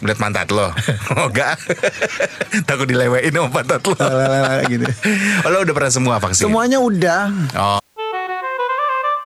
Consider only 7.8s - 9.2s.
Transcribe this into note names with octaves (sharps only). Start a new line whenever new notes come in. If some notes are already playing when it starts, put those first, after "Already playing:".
A4
F#4
F#4
C5
B4
C5
D5
C5
D5